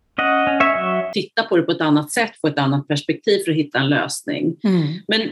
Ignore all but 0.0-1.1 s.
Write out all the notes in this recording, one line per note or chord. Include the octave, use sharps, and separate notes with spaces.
C#4 D#5 F#5
C#4
C#5 E5
F#3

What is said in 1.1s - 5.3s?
titta på det på ett annat sätt, få ett annat perspektiv för att hitta en lösning. Mm. Men